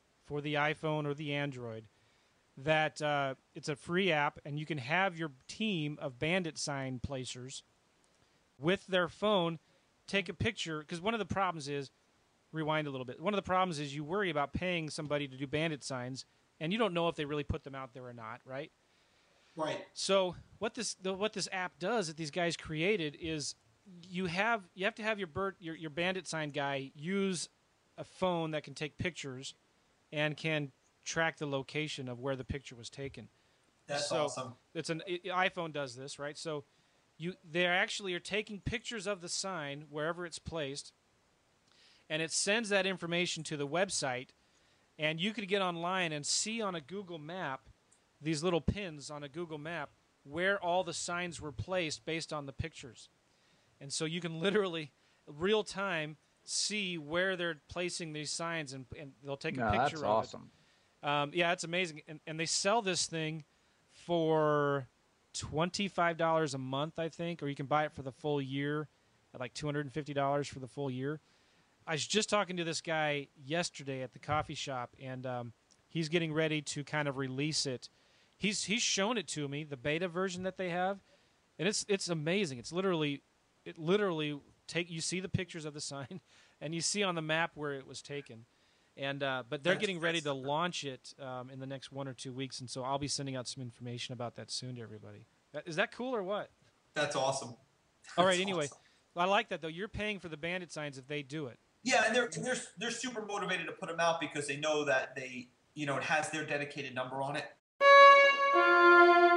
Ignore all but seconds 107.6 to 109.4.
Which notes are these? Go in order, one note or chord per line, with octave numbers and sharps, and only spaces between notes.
C#5
F4